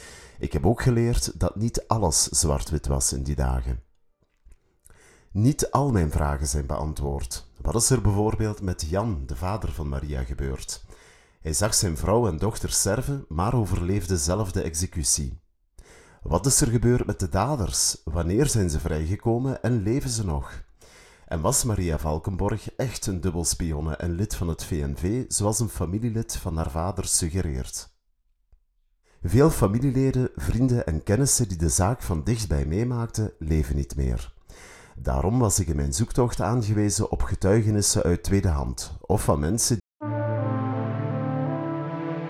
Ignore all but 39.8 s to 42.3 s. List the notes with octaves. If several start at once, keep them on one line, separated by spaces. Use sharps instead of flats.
A2 D4
C3 C4
D3 A3
C4
E4
E3 E4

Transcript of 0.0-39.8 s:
Ik heb ook geleerd dat niet alles zwart-wit was in die dagen. Niet al mijn vragen zijn beantwoord. Wat is er bijvoorbeeld met Jan, de vader van Maria, gebeurd? Hij zag zijn vrouw en dochter sterven, maar overleefde zelf de executie. Wat is er gebeurd met de daders? Wanneer zijn ze vrijgekomen en leven ze nog? En was Maria Valkenborg echt een dubbelspionne en lid van het VNV, zoals een familielid van haar vader suggereert? Veel familieleden, vrienden en kennissen die de zaak van dichtbij meemaakten, leven niet meer. Daarom was ik in mijn zoektocht aangewezen op getuigenissen uit tweede hand, of van mensen